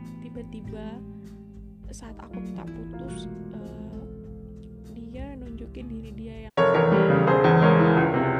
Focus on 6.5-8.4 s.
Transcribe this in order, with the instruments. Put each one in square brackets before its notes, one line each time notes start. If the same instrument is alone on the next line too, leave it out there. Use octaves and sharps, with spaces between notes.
[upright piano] F1 A#4 C#5
E2 A#4 C#5
G3
C#3
E1 G#4 C5
E2
G#3 A#4 C#5
E3
C#2
C3